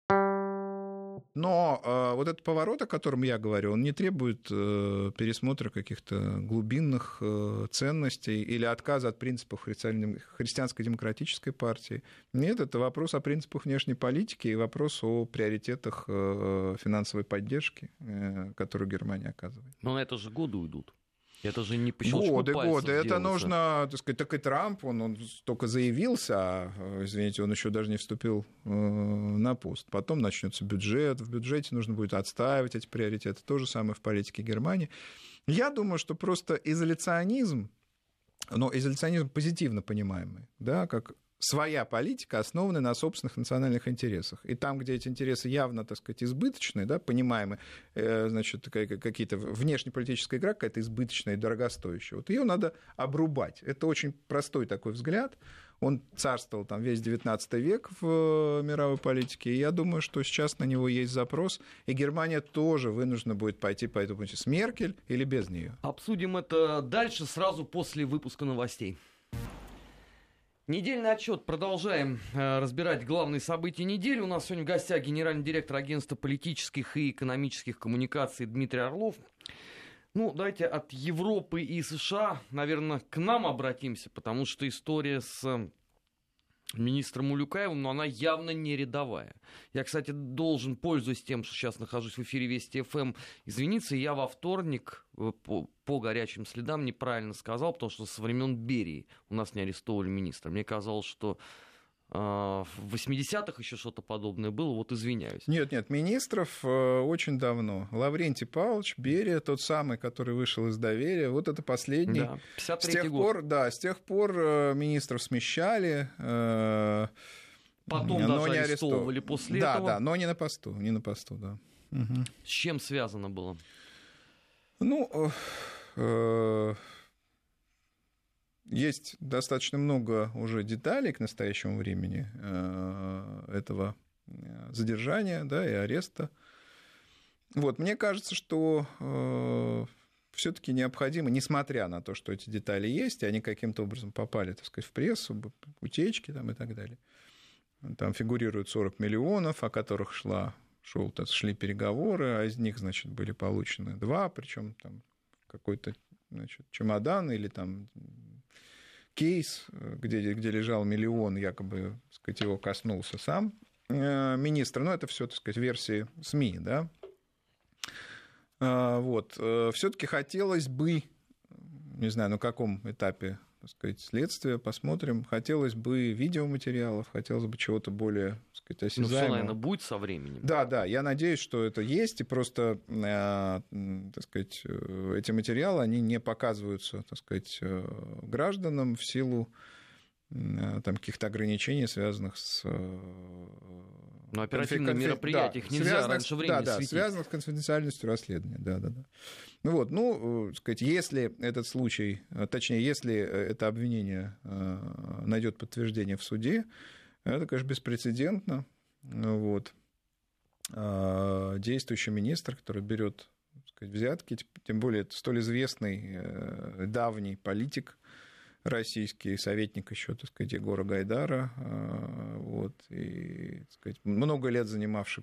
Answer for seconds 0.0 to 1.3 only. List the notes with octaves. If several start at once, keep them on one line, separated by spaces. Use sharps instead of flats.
G3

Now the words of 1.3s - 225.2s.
Но э, вот этот поворот, о котором я говорю, он не требует э, пересмотра каких-то глубинных э, ценностей или отказа от принципов христианской демократической партии. Нет, это вопрос о принципах внешней политики и вопрос о приоритетах э, финансовой поддержки, э, которую Германия оказывает. Но на это же годы уйдут. Это же не по Годы, годы. Это нужно, так сказать, так и Трамп, он, он только заявился, а, извините, он еще даже не вступил э, на пост. Потом начнется бюджет, в бюджете нужно будет отстаивать эти приоритеты. То же самое в политике Германии. Я думаю, что просто изоляционизм, но изоляционизм позитивно понимаемый, да, как своя политика, основанная на собственных национальных интересах. И там, где эти интересы явно, так сказать, избыточные, да, понимаемы, э, значит, какие-то внешнеполитическая игра какая-то избыточная и дорогостоящая, вот ее надо обрубать. Это очень простой такой взгляд. Он царствовал там весь 19 век в э, мировой политике, и я думаю, что сейчас на него есть запрос, и Германия тоже вынуждена будет пойти по этому пути с Меркель или без нее. Обсудим это дальше, сразу после выпуска новостей. Недельный отчет. Продолжаем э, разбирать главные события недели. У нас сегодня в гостях генеральный директор агентства политических и экономических коммуникаций Дмитрий Орлов. Ну, давайте от Европы и США, наверное, к нам обратимся, потому что история с министром Улюкаевым, но она явно не рядовая. Я, кстати, должен, пользуясь тем, что сейчас нахожусь в эфире Вести ФМ, эм, извиниться, я во вторник э, по, по горячим следам неправильно сказал, потому что со времен Берии у нас не арестовывали министра. Мне казалось, что в 80-х еще что-то подобное было, вот извиняюсь. Нет, нет, министров э, очень давно. Лаврентий Павлович, Берия, тот самый, который вышел из доверия, вот это последний. Да, 53 с тех год. пор, да, с тех пор э, министров смещали. Э, Потом но даже не арестовывали после да, этого. Да, да, но не на посту, не на посту, да. Угу. С чем связано было? Ну, э, есть достаточно много уже деталей к настоящему времени э, этого э, задержания да, и ареста. Вот, мне кажется, что э, все-таки необходимо, несмотря на то, что эти детали есть, и они каким-то образом попали, так сказать, в прессу, утечки там и так далее. Там фигурируют 40 миллионов, о которых шла, шел, шли переговоры, а из них, значит, были получены два, причем там какой-то значит, чемодан или там кейс, где, где лежал миллион, якобы, так сказать, его коснулся сам министр. Но это все, так сказать, версии СМИ, да. Вот. Все-таки хотелось бы, не знаю, на каком этапе так сказать, следствия, посмотрим. Хотелось бы видеоматериалов, хотелось бы чего-то более сказать, осязаемого. Ну, все, наверное, будет со временем. Да, да, я надеюсь, что это есть, и просто, э, так сказать, э, эти материалы, они не показываются, так сказать, э, гражданам в силу там каких-то ограничений, связанных с... Но оперативные конфи... мероприятия, да, нельзя связанных, раньше времени Да, да, светить. связанных с конфиденциальностью расследования, да, да, да. Ну вот, ну, сказать, если этот случай, точнее, если это обвинение найдет подтверждение в суде, это, конечно, беспрецедентно. Вот. Действующий министр, который берет сказать, взятки, тем более столь известный давний политик, российский советник еще, так сказать, Егора Гайдара, а, вот, и, так сказать, много лет занимавший